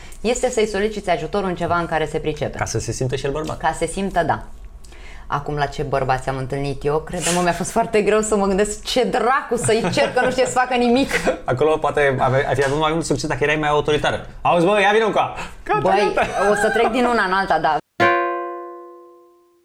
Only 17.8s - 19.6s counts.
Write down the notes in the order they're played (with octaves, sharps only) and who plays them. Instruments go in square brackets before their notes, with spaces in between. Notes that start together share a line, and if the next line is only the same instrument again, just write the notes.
[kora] F4 B4 C#5 G5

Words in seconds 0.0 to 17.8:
este să-i soliciți ajutorul în ceva în care se pricepe. Ca să se simtă și el bărbat. Ca să se simtă, da. Acum la ce bărbați am întâlnit eu, credem mi-a fost foarte greu să mă gândesc ce dracu să-i cer că nu știe să facă nimic. Acolo poate ave- ai fi avut mai mult succes dacă erai mai autoritară. Auzi, bă, ia vină încoa! Gata, Băi, gata. o să trec din una în alta, da.